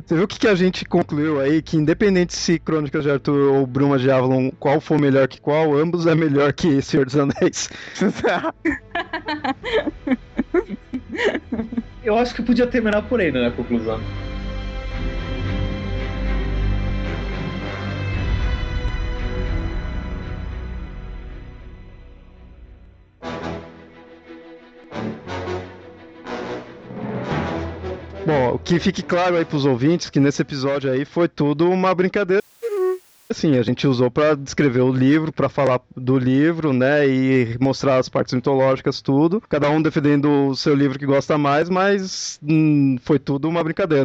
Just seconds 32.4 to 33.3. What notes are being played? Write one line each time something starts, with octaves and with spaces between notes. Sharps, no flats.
A#4
G#4
F#4